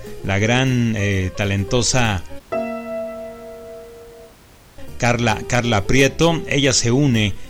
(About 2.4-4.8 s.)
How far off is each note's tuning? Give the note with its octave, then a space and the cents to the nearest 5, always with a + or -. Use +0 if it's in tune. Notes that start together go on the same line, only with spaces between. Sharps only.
A#3 +5 E5 +0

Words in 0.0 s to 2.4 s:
la gran talentosa